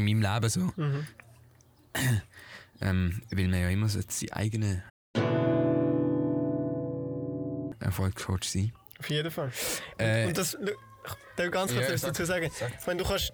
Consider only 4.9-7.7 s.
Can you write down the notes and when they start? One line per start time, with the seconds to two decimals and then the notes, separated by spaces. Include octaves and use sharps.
5.15 F#2 B2 D3 E3 D4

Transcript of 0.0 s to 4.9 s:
meinem Leben so. Mhm. Ähm, weil man ja immer so sein eigener